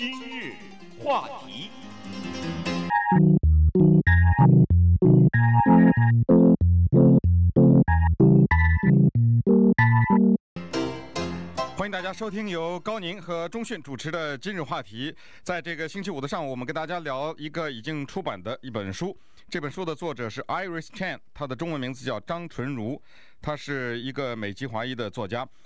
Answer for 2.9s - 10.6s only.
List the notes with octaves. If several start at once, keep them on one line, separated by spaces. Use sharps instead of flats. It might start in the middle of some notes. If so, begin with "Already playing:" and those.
Already playing: G#5 A#5
D#3 F#3
D#2
D#3 F#3
F2 G#5 A#5
C3 D#3 F#3
F2
C3 D#3 F#3
A#2 G#5 A#5
F3 A3 C4
A#2
F3 A3 C4
F2
C#3 F3 A3 C4
F2
C#3 F3 A3 C4
E2 G#5 A#5
C#3 E3 G3
E2 A5 B5
C#3 E3 G3
A#2
G3 A#3
A#2 A5 B5
G3 A#3